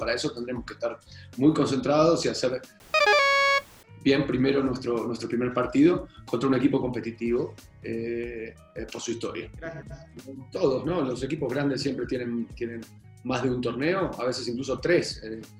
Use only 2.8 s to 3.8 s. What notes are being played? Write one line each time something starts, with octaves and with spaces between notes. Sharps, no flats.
D#5
D5
G#4
D5
C#5